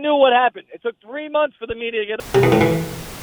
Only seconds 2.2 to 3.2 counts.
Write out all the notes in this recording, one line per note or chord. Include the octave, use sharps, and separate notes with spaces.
C3
E2
A2
E3